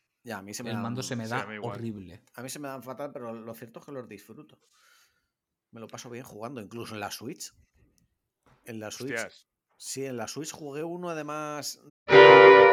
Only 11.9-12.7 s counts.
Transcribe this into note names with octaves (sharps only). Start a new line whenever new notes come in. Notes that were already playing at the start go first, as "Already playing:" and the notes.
A#2 C#3 F4 G4 A#4 B4 D5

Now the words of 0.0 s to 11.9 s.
Ya, a mí se me El dan- mando se me sí, da horrible. A mí se me dan fatal, pero lo cierto es que los disfruto. Me lo paso bien jugando, incluso en la Switch. En la Switch. Hostias. Sí, en la Switch jugué uno además